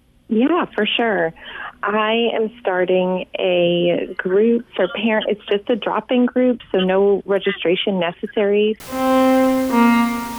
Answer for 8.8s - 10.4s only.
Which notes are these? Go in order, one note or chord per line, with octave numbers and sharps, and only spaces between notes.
C4
A#3